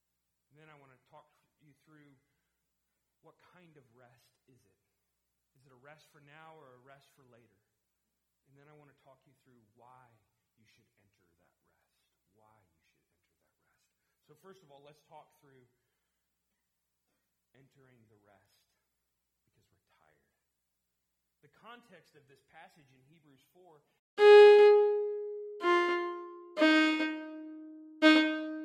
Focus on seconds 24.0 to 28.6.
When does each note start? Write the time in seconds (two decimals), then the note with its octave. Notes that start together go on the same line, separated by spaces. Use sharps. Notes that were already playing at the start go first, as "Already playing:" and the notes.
24.18 G#4
25.62 F4
26.58 D#4
28.03 D#4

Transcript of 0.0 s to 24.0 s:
And then I want to talk through what kind of rest is it? Is it a rest for now or a rest for later? And then I want to talk you through why you should enter that rest. Why you should enter that rest. So, first of all, let's talk through entering the rest because we're tired. The context of this passage in Hebrews 4